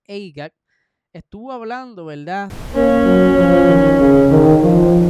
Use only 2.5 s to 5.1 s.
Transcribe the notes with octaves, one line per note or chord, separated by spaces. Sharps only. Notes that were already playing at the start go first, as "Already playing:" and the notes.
A#3 C#4
F#3
F3
D#3
C#3
D#3
F3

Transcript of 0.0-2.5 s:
Eigak, estuvo hablando, ¿verdad?,